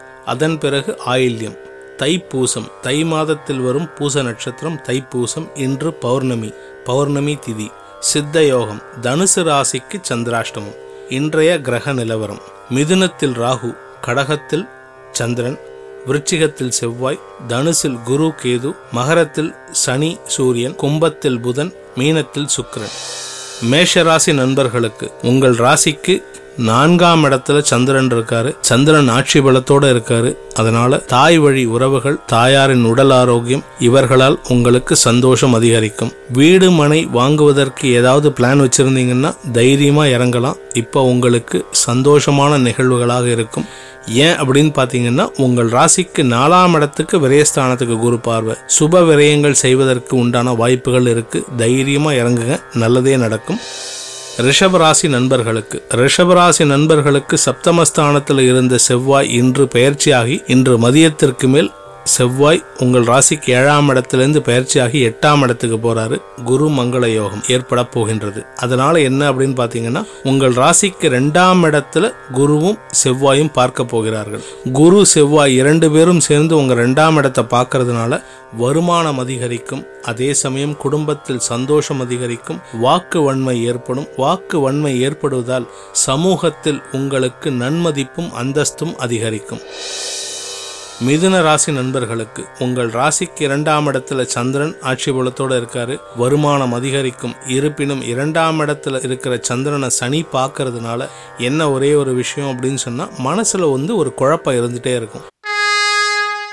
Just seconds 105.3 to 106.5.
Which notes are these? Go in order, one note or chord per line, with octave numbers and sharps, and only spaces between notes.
G#4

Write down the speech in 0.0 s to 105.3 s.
அதன் பிறகு ஆயில்யம். தைப்பூசம். தை மாதத்தில் வரும் பூச நட்சத்திரம் தைப்பூசம் இன்று பௌர்ணமி. பௌர்ணமி திதி. சித்த யோகம். தனுசு ராசிக்கு சந்திராஷ்டமம். இன்றைய கிரக நிலவரம். மிதுனத்தில் ராகு. கடகத்தில் சந்திரன். விருச்சிகத்தில் செவ்வாய். தனுசில் குரு கேது. மகரத்தில் சனி சூரியன். கும்பத்தில் புதன். மீனத்தில் சுக்கிரன். மேஷ ராசி நண்பர்களுக்கு உங்கள் ராசிக்கு நான்காம் இடத்துல சந்திரன் இருக்காரு. சந்திரன் ஆட்சி பலத்தோட இருக்காரு. அதனால தாய் வழி உறவுகள் தாயாரின் உடல் ஆரோக்கியம் இவர்களால் உங்களுக்கு சந்தோஷம் அதிகரிக்கும். வீடு மனை வாங்குவதற்கு ஏதாவது பிளான் வச்சிருந்தீங்கன்னா தைரியமா இறங்கலாம். இப்போ உங்களுக்கு சந்தோஷமான நிகழ்வுகளாக இருக்கும். ஏன் அப்படின்னு பார்த்தீங்கன்னா உங்கள் ராசிக்கு நாலாம் இடத்துக்கு விரயஸ்தானத்துக்கு குரு பார்வை. சுப விரயங்கள் செய்வதற்கு உண்டான வாய்ப்புகள் இருக்கு. தைரியமா இறங்குங்க. நல்லதே நடக்கும். ரிஷபராசி நண்பர்களுக்கு ரிஷபராசி நண்பர்களுக்கு சப்தமஸ்தானத்தில் இருந்த செவ்வாய் இன்று பெயர்ச்சியாகி இன்று மதியத்திற்கு மேல் செவ்வாய் உங்கள் ராசிக்கு ஏழாம் இடத்திலிருந்து பயிற்சியாகி எட்டாம் இடத்துக்கு போறாரு. குரு மங்கள யோகம் ஏற்பட போகின்றது. அதனால என்ன அப்படின்னு பாத்தீங்கன்னா உங்கள் ராசிக்கு ரெண்டாம் இடத்துல குருவும் செவ்வாயும் பார்க்க போகிறார்கள். குரு செவ்வாய் இரண்டு பேரும் சேர்ந்து உங்க ரெண்டாம் இடத்தை பார்க்கறதுனால வருமானம் அதிகரிக்கும். அதே சமயம் குடும்பத்தில் சந்தோஷம் அதிகரிக்கும். வாக்கு வன்மை ஏற்படும். வாக்கு வன்மை ஏற்படுவதால் சமூகத்தில் உங்களுக்கு நன்மதிப்பும் அந்தஸ்தும் அதிகரிக்கும். மிதுன ராசி நண்பர்களுக்கு உங்கள் ராசிக்கு இரண்டாம் இடத்துல சந்திரன் ஆட்சி பலத்தோட இருக்காரு. வருமானம் அதிகரிக்கும். இருப்பினும் இரண்டாம் இடத்துல இருக்கிற சந்திரனை சனி பார்க்கறதுனால என்ன ஒரே ஒரு விஷயம் அப்படின்னு சொன்னா மனசுல வந்து ஒரு குழப்பம் இருந்துட்டே இருக்கும்.